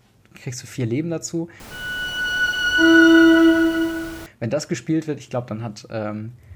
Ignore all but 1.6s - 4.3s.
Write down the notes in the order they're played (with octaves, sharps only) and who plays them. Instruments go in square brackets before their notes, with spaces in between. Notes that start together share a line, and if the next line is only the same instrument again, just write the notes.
[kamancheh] F#6
[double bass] E4